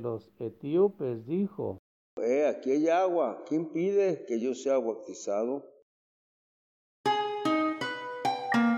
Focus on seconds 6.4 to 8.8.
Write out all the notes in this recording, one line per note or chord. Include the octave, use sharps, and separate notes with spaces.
G#4
D#4
B4
G5
A#3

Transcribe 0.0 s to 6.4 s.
los etíopes dijo, eh, aquí hay agua, ¿quién pide que yo sea bautizado?